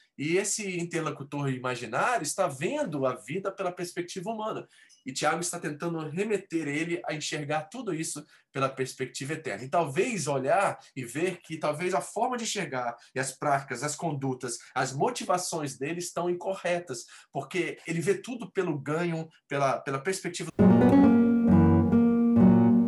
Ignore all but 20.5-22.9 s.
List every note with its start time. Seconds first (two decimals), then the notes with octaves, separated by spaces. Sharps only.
20.59 A#2 F#3 G#3
20.70 A#3
20.81 B3
20.92 C#4
21.03 A#3
21.47 F#2 E3
21.92 A#3
22.36 A#2 F#3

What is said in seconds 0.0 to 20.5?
E esse interlocutor imaginário está vendo a vida pela perspectiva humana. E Tiago está tentando remeter ele a enxergar tudo isso pela perspectiva eterna. E talvez olhar e ver que talvez a forma de enxergar e as práticas, as condutas, as motivações dele estão incorretas, porque ele vê tudo pelo ganho, pela, pela perspectiva